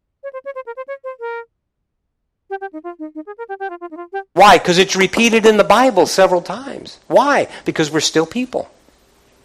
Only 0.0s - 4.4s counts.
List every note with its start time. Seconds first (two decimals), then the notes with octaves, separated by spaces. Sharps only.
0.23 C#5
0.33 C5
0.45 C#5
0.55 C5
0.66 A#4
0.77 C5
0.88 C#5
1.04 C5
1.20 A#4
2.50 G4
2.61 G4
2.73 D#4
2.84 F4
2.99 D#4
3.15 D#4
3.26 G#4
3.38 A#4
3.49 G4
3.60 G4
3.70 F4
3.81 F4
3.91 D#4
3.97 F4
4.13 G4